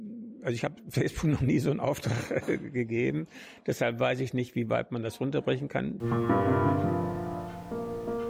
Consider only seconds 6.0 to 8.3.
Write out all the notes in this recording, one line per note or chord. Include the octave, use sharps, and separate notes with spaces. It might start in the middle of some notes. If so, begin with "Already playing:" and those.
Already playing: A#2
A#2
G2
C3
D3
F3
A#3
A#3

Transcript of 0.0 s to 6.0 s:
also ich habe Facebook noch nie so einen Auftrag gegeben, deshalb weiß ich nicht, wie weit man das runterbrechen kann.